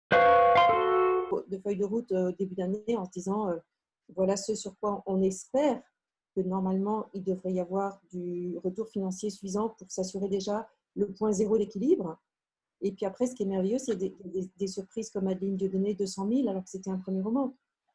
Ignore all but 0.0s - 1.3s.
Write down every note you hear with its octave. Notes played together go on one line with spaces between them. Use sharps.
B4 C5 F5 C#6
F5 C6
F#4 A4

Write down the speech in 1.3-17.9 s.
de, feuille de route au début d'année en se disant voilà ce sur quoi on espère que normalement, il devrait y avoir du retour financier suffisant pour s'assurer déjà le point zéro d'équilibre. Et puis après, ce qui est merveilleux, c'est des, des, surprises comme Adeline Dieudonné, 200 000, alors que c'était un premier roman.